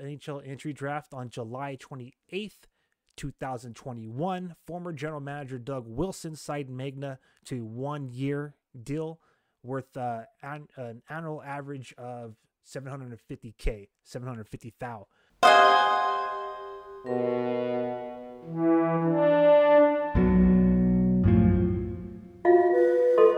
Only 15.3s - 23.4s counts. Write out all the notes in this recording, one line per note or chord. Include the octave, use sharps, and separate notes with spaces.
G4 C5 D#5 F5 F#5 G#5 D#6
B2 A#4
E3
D4
B1 B2 F3 F#3
F#2 A2 F3
F4 F#4 D#5 F5
B4
A4 D#5 C6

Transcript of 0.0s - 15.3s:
NHL entry draft on July 28th. 2021. Former general manager Doug Wilson signed Megna to one year deal worth uh, an, an, annual average of 750K, 750,000.